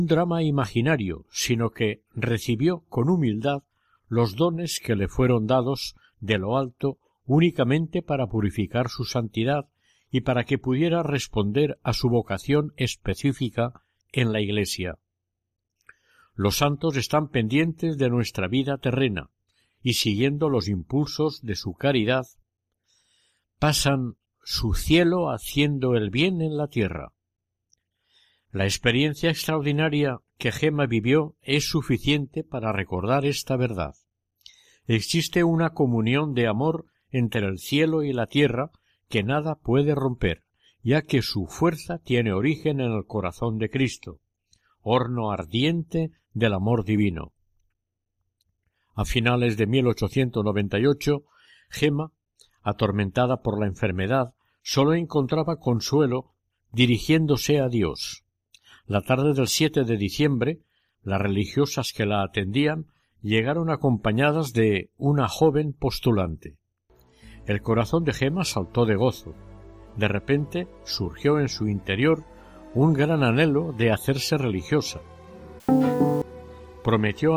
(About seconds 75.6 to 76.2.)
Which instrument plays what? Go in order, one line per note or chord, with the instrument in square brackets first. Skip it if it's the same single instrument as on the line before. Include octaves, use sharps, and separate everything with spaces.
[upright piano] D3 [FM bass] C4
[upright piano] B3
D3